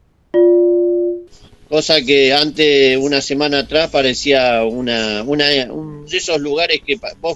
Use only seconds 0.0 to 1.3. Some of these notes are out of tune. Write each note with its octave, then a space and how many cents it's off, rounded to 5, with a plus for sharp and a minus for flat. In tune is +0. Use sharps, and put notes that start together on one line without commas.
F4 +5 D5 +0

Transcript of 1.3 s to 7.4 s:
cosa que antes una semana atrás parecía una una un de esos lugares que vos